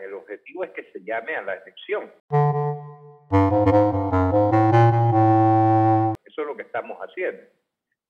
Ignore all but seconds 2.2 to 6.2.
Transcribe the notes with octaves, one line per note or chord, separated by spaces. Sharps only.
D3
D3
G2
G#2
G2
G#2
G2
F#2
G#2
A2
A#2
A#2
A2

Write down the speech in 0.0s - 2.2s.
El objetivo es que se llame a la elección.